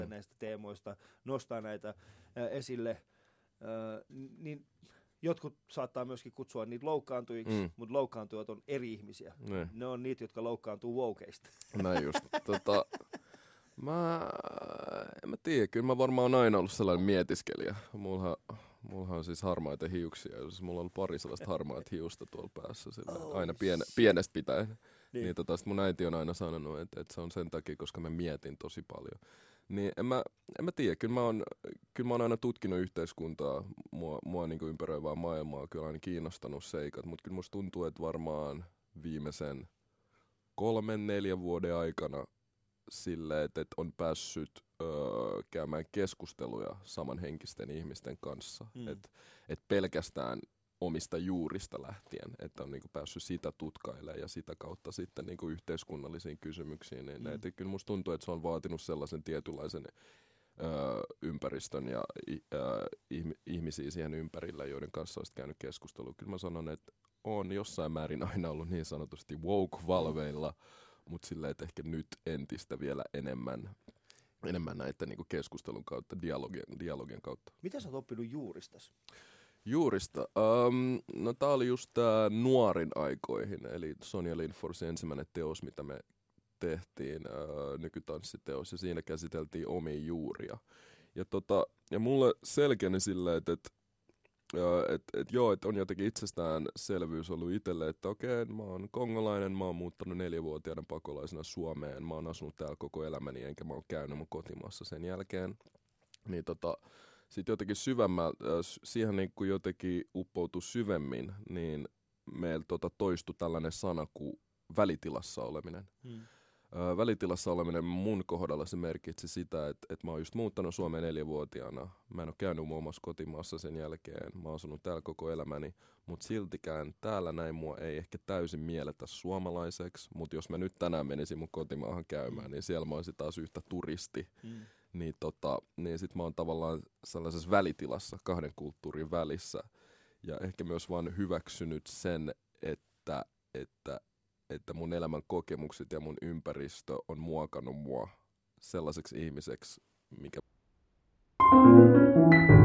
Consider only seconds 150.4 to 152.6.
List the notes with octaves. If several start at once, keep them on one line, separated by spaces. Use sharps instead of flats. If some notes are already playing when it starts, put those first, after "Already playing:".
C6
C4
A#2
B3
C#4
E3
B6
G#1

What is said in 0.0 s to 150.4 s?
Mm. näistä teemoista, nostaa näitä äh, esille. Niin jotkut saattaa myöskin kutsua niitä loukkaantujiksi, Mm. mutta loukkaantujat on eri ihmisiä. Niin. Ne on niitä, jotka loukkaantuu wokeista. Näin just. tota, mä, en mä tiedä, kyllä mä varmaan oon aina ollut sellainen mietiskelijä. Mullahan, mullahan on siis harmaita hiuksia. Siis mulla on ollut pari sellaista harmaita hiusta tuolla päässä sillä, Oh, aina piene, pienestä pitäen. Niin, Niin. tota, mun äiti on aina sanonut, että, että se on sen takia, koska mä mietin tosi paljon. Niin en mä, en mä tiedä, kyllä mä, oon, kyllä mä oon aina tutkinut yhteiskuntaa, mua, mua niin ympäröivää maailmaa, kyllä aina kiinnostanut seikat, mutta kyllä musta tuntuu, että varmaan viimeisen kolmen, neljän vuoden aikana silleen, että, että on päässyt öö, käymään keskusteluja samanhenkisten ihmisten kanssa. Mm. Että et pelkästään omista juurista lähtien, että on niinku päässyt sitä tutkailemaan ja sitä kautta sitten niinku yhteiskunnallisiin kysymyksiin. Niin Mm. että kyllä musta tuntuu, että se on vaatinut sellaisen tietynlaisen öö, ympäristön ja ihm- ihmisiä siihen ympärillä, joiden kanssa olisit käynyt keskustelua. Kyllä mä sanon, että on jossain määrin aina ollut niin sanotusti woke-valveilla, mutta silleen, että ehkä nyt entistä vielä enemmän, enemmän näitä niinku keskustelun kautta, dialogien, dialogien kautta. Mitä sä oot oppinut juuristas? Juurista. Um, no tää oli just tää nuorin aikoihin, eli Sonja Lindforsin ensimmäinen teos, mitä me tehtiin, uh, nykytanssiteos, ja siinä käsiteltiin omia juuria. Ja, tota, ja mulle selkeni silleen, että et, et, et joo, että on jotenkin itsestäänselvyys ollut itselle, että okei, mä oon kongolainen, mä oon muuttanut neljävuotiaana pakolaisena Suomeen, mä oon asunut täällä koko elämäni, enkä mä oon käynyt mun kotimaassa sen jälkeen. Niin tota, sitten jotenkin syvemmä, siihen niin kuin jotenkin uppoutui syvemmin, niin meillä tota toistui tällainen sana kuin välitilassa oleminen. Hmm. Ö, välitilassa oleminen mun kohdalla se merkitsi sitä, että, että mä oon just muuttanut Suomeen neljävuotiaana. Mä en ole käynyt mun omassa kotimaassa sen jälkeen. Mä oon asunut täällä koko elämäni, mutta siltikään täällä näin mua ei ehkä täysin mielletä suomalaiseksi. Mutta jos mä nyt tänään menisin mun kotimaahan käymään, niin siellä mä olisin taas yhtä turisti Hmm. Niin, tota, niin sit mä oon tavallaan sellaisessa välitilassa kahden kulttuurin välissä. Ja ehkä myös vaan hyväksynyt sen, että, että, että mun elämän kokemukset ja mun ympäristö on muokannut mua sellaiseksi ihmiseksi, mikä